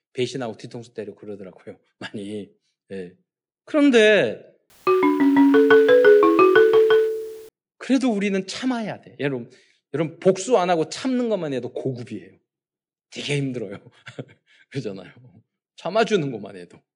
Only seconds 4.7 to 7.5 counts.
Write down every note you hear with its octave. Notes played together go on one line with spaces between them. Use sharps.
F#4
D4
C#4
C#4
A4
A4
B4
G#4
E4
F#4
A4
A4
A4